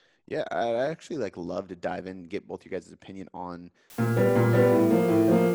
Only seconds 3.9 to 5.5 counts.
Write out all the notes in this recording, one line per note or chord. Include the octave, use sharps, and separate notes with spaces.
A#2
G3 B3
A#2
G3 B3
A2
F3 A#3
A2
F3 A#3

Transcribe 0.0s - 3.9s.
Yeah i actually like love to dive in get both you guys' opinion on